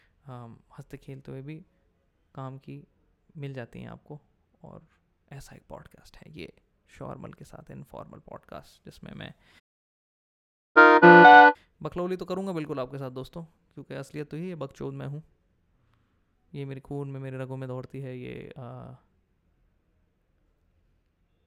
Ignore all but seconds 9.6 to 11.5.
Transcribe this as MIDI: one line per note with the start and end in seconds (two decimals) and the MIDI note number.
10.77 10.97 63
10.77 10.97 65
10.77 10.97 70
11.02 11.20 53
11.02 11.48 62
11.02 11.48 71
11.24 11.42 78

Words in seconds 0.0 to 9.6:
हँसते खेलते हुए भी काम की मिल जाती हैं आपको। और ऐसा एक पॉडकास्ट है ये शॉर्मल के साथ इनफॉर्मल पॉडकास्ट जिसमें मैं